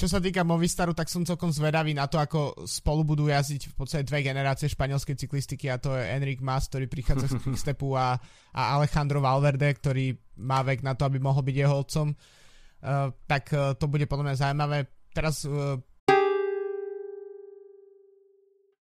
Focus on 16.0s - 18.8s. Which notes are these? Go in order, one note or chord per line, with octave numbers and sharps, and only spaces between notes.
G4 G#4